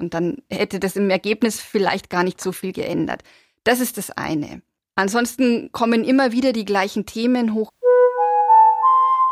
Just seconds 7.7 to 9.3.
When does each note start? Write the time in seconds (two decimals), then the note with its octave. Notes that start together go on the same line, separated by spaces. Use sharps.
7.83 B4
8.18 G#5
8.48 A5
8.83 C6